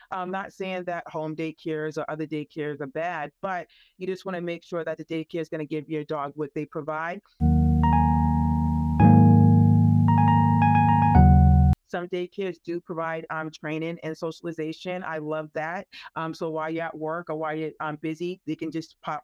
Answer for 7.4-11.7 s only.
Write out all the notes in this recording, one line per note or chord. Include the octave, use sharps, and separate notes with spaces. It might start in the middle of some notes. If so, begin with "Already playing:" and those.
Already playing: D#2 D#3 F#3 A#3 F#5
A#5
G#5
G#2 D#3 F#3 A#3 G#5
A#5
G#5
A#5
G#5
G#5
A#5
G#5
D#2 C#3 F#3 F#5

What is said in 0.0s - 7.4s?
I'm not saying that home daycares or other daycares are bad, but you just want to make sure that the daycare is going to give your dog what they provide.